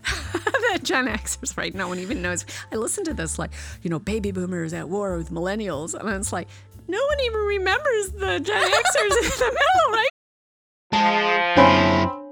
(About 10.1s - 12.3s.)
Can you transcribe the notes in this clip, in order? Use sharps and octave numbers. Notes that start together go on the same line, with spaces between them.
F3 G#3 A5
F#2 C4 D4 E4 C#5 G#5 B5 C6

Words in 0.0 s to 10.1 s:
that Gen Xers, right? No one even knows. I listen to this like, you know, baby boomers at war with millennials. And it's like, no one even remembers the Gen Xers in the middle, right?